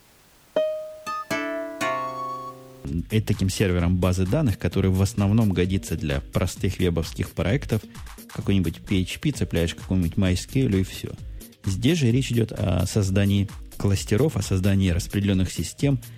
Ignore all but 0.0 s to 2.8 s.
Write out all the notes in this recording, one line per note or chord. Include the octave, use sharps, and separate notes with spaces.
D#5
A5 D#6
D4 E4 A4 E5
C3 F4 F#4 C#6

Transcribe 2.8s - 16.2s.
таким сервером базы данных, который в основном годится для простых вебовских проектов. Какой-нибудь PHP цепляешь какому-нибудь MySQL и все. Здесь же речь идет о создании кластеров, о создании распределенных систем,